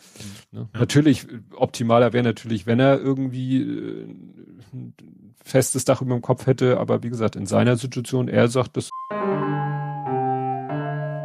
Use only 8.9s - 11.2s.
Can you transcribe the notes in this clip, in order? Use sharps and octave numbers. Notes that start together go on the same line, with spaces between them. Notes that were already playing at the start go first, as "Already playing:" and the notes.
Already playing: C6
G#3
G3
D3
D3 G#5
C3 G5
G5
F5
D3 D#5
F5
D#5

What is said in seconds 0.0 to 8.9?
Ne? Ja. Natürlich, optimaler wäre natürlich, wenn er irgendwie äh, ein festes Dach über dem Kopf hätte, aber wie gesagt, in seiner Situation, er sagt, das